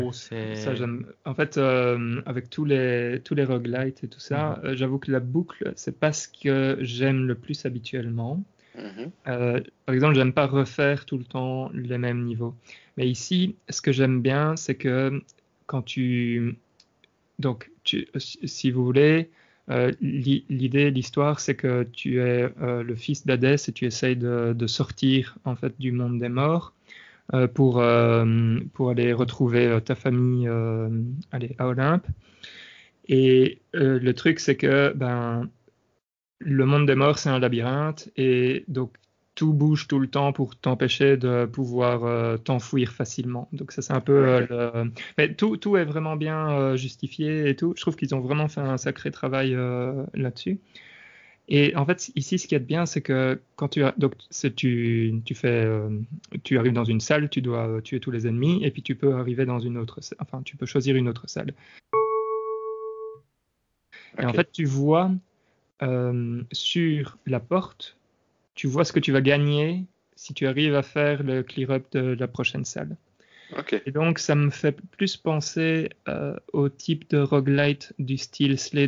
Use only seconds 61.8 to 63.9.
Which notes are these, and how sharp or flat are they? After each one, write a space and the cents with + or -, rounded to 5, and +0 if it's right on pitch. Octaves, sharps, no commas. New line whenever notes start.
A4 +0 C#6 +0